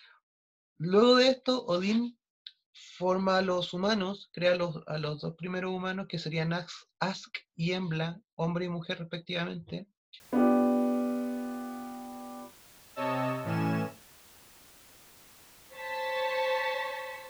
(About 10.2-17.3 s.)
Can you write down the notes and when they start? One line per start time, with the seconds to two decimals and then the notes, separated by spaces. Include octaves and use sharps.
10.33 B3 D4 F4 G4
12.96 C3 C#5 D#5 A5 E6
13.44 A2 E3 C#4 G#5 E7
15.75 C5 C#5 A5 B6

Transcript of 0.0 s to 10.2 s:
Luego de esto, Odín forma a los humanos, crea a los, a los dos primeros humanos, que serían Ask y Embla, hombre y mujer respectivamente,